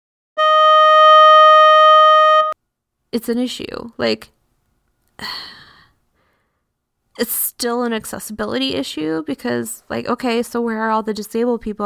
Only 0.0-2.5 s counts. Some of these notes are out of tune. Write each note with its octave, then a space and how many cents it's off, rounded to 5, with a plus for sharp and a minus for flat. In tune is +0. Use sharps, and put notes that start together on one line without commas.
D#5 -5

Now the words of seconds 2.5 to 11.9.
it's an issue. Like, it's still an accessibility issue because like okay so where are all the disabled people